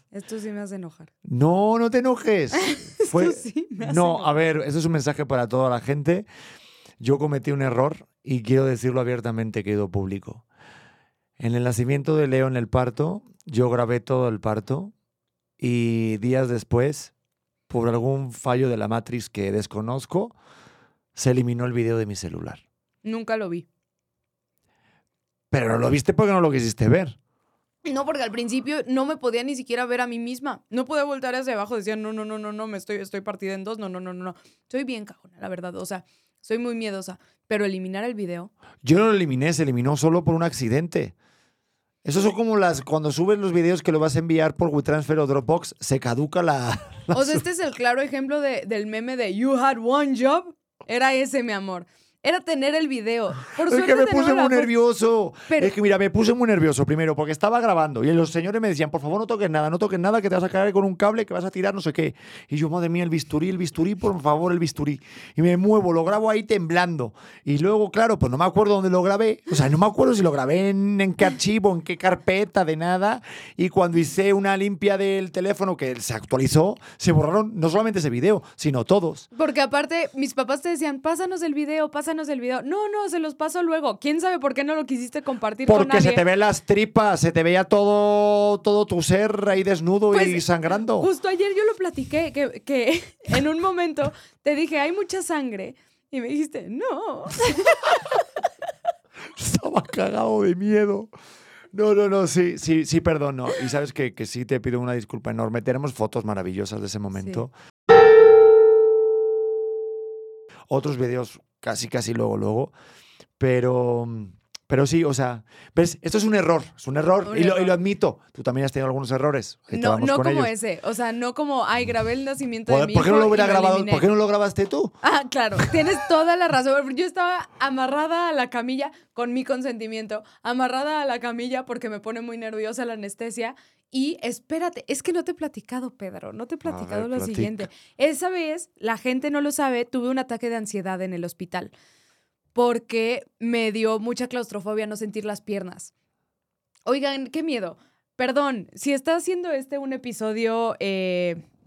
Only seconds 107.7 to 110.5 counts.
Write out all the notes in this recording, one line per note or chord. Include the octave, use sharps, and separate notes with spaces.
A4 A#4 G5